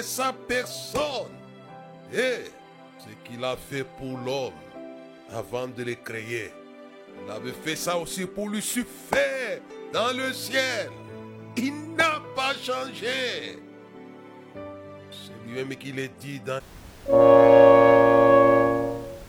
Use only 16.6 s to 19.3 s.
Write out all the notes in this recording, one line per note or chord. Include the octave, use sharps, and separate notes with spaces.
A#2 C#4 C#5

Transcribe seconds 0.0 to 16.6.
sa personne. Et ce qu'il a fait pour l'homme avant de le créer, il avait fait ça aussi pour Lucifer dans le ciel. Il n'a pas changé. C'est lui-même qui l'a dit dans